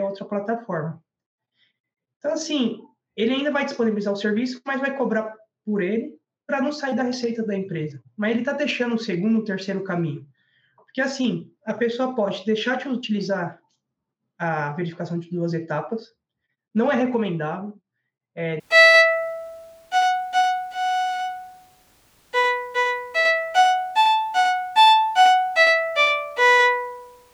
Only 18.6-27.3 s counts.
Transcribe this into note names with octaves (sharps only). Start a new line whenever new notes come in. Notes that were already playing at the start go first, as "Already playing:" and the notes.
E5
F#5
F#5
F#5
B4
B4
E5
F#5
A5
F#5
A5
F#5
E5
D5
B4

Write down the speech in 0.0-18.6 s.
outra plataforma. Então, assim, ele ainda vai disponibilizar o serviço, mas vai cobrar por ele para não sair da receita da empresa. Mas ele está deixando o segundo, o terceiro caminho. Porque, assim, a pessoa pode deixar de utilizar a verificação de duas etapas, não é recomendável, é,